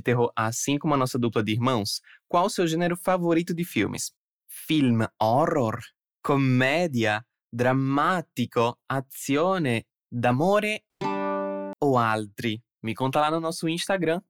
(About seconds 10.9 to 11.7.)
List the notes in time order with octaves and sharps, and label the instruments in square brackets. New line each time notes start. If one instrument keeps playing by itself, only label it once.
[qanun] G3 D4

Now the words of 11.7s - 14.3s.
ou altri? Me conta lá no nosso Instagram,